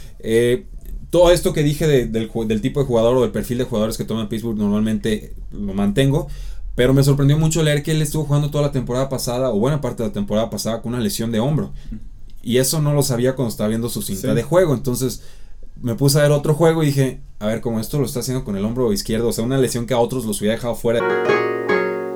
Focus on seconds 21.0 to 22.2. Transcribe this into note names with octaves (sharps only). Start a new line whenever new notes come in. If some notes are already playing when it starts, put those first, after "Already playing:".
Already playing: A#2 F#3 C#4 F#4 A#4
G#4
A#2 G#4 C#5 D#5
F#3 C#4 G#4 C#5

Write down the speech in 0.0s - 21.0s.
eh, todo esto que dije del, del, tipo de jugador o del perfil de jugadores que toma Pittsburgh normalmente lo mantengo. Pero me sorprendió mucho leer que él estuvo jugando toda la temporada pasada, o buena parte de la temporada pasada, con una lesión de hombro. Y eso no lo sabía cuando estaba viendo su cinta de juego. Entonces me puse a ver otro juego y dije, a ver, como esto lo está haciendo con el hombro izquierdo, o sea, una lesión que a otros los hubiera dejado fuera